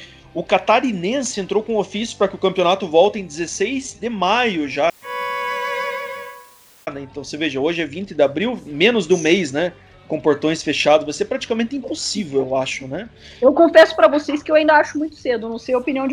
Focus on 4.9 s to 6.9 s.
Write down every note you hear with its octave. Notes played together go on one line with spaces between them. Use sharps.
B4 C#5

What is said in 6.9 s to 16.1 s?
né? Então você veja, hoje é 20 de abril, menos do mês, né? Com portões fechados, vai ser praticamente impossível, eu acho, né? Eu confesso para vocês que eu ainda acho muito cedo, não sei a opinião de